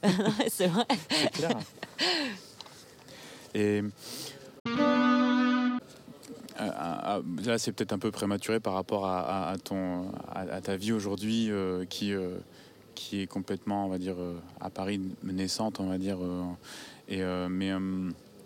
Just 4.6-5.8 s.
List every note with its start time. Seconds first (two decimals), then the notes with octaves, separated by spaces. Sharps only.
4.66 A#3
4.76 B3 D4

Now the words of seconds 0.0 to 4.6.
C'est vrai. clair. Et